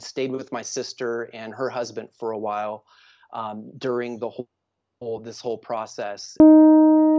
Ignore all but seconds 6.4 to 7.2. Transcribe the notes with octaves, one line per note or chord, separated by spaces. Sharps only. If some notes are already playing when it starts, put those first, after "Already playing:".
Already playing: D#4